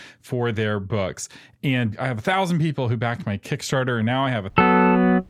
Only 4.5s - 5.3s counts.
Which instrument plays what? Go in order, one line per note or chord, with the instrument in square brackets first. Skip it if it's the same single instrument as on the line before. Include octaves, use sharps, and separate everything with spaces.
[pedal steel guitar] F#3 B3 A4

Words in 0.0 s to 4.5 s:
for their books. And I have a thousand people who backed my Kickstarter, and now I have a